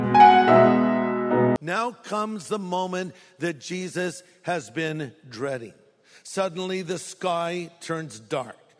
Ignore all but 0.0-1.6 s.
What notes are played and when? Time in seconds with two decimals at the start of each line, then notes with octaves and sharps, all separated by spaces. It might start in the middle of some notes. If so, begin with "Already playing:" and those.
Already playing: B2 G#3 B3
0.14 G#5
0.20 F#5
0.47 B2 G#3 B3 D#4 E5
1.31 B2 G#3 B3 D#4